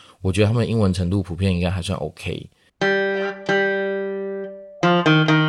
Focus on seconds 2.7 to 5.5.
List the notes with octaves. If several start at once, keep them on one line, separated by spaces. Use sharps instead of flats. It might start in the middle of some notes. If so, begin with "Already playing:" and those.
G3
G3
F3
D#3
D#3